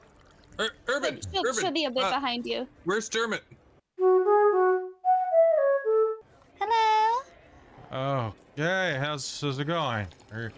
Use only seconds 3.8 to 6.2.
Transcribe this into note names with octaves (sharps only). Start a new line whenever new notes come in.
F#4
G#4
F#4
F#5
E5
D#5
C#5
A4